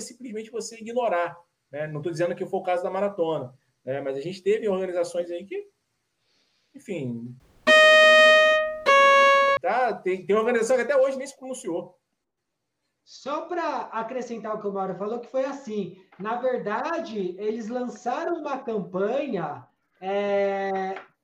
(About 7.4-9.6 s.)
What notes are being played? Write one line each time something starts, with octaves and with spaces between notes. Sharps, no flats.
D#5
C#5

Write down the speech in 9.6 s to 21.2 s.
tá, tem, tem uma organização que até hoje nem se pronunciou. Só para acrescentar o que o Mauro falou, que foi assim: na verdade, eles lançaram uma campanha é,